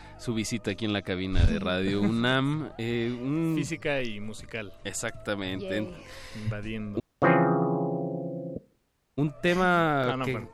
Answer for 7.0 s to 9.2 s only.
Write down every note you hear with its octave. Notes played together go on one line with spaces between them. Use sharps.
C#3 E3 F3 C4 G#4